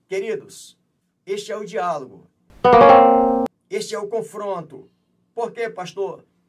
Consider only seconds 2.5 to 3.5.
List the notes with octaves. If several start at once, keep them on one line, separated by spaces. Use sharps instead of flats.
B3
A#3
C#4
C4